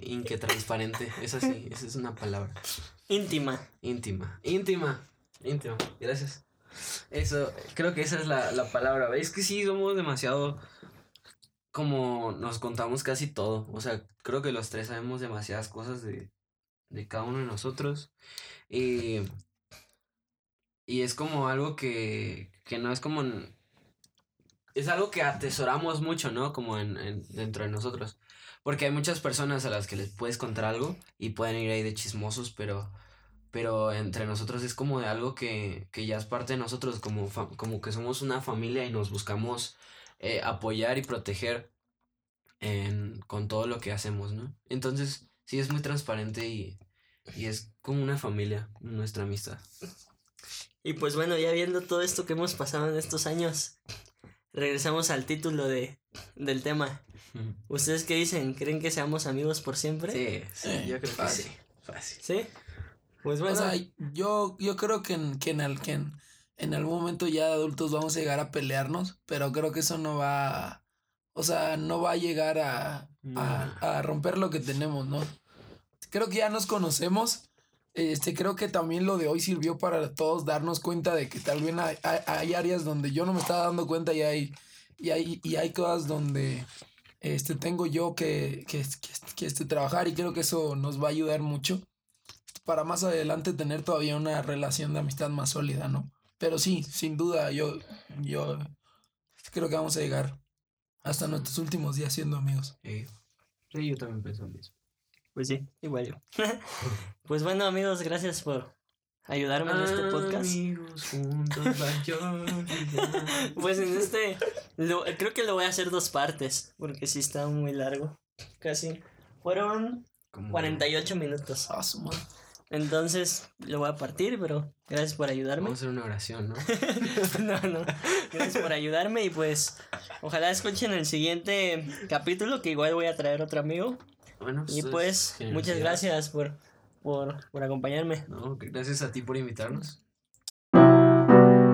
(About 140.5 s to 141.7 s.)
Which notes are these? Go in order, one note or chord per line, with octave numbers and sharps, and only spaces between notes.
C3 F#3 C4 E4
C3 G3 B3 F#4